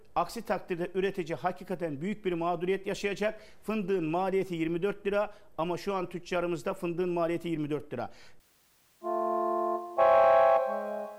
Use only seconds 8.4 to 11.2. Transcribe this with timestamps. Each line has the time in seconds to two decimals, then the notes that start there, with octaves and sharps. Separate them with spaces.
9.04 A3 F4
9.98 C5 C#5 E5 G5 G#5 C#6
10.68 G#3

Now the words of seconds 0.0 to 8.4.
Aksi takdirde üretici hakikaten büyük bir mağduriyet yaşayacak. Fındığın maliyeti 24 lira ama şu an tüccarımızda fındığın maliyeti 24 lira.